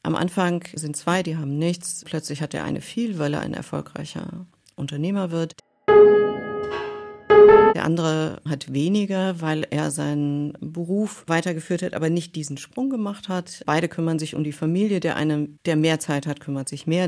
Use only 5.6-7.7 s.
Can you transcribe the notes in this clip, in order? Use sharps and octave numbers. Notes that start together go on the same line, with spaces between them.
G#4
G#4
A4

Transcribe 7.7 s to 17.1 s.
Der andere hat weniger, weil er seinen Beruf weitergeführt hat, aber nicht diesen Sprung gemacht hat. Beide kümmern sich um die Familie. Der eine, der mehr Zeit hat, kümmert sich mehr.